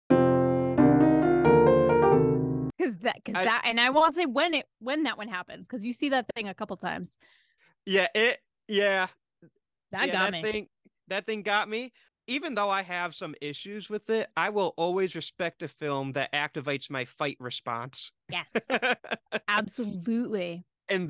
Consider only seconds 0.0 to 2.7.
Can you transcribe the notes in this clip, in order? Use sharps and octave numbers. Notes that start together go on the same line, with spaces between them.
F2 C3 F3 C4
C2 C3 D#3 D4
D#4
F4
D#2 D3 F3 A#4
C5
A#4
G4
D2 C3 D#3 A4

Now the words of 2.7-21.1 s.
Because that because that and I won't say when it when that one happens because you see that thing a couple times. Yeah, it yeah. That yeah, got that me. thing that thing got me. Even though I have some issues with it, I will always respect a film that activates my fight response. Yes, absolutely. and